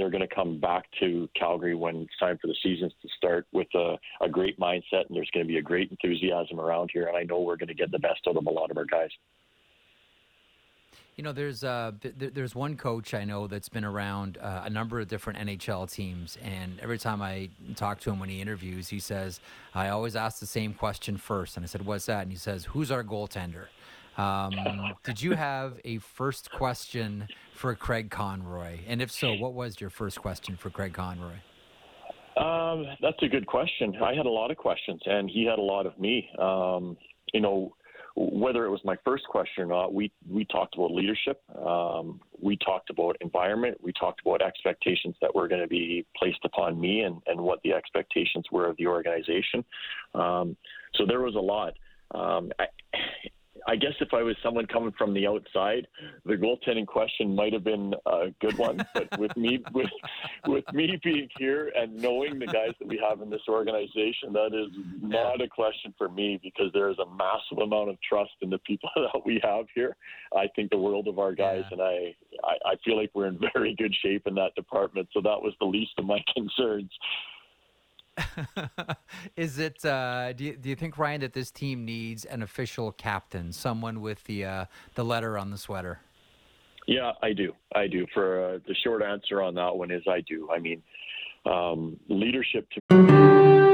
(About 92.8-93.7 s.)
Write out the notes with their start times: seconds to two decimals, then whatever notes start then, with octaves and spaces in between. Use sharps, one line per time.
92.91 F#3
93.09 D3 G4